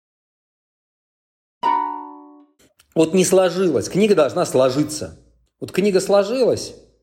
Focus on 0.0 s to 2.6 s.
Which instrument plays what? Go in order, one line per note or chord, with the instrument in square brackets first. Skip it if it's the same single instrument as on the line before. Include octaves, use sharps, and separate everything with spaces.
[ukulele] D4 F#4 A#5 B5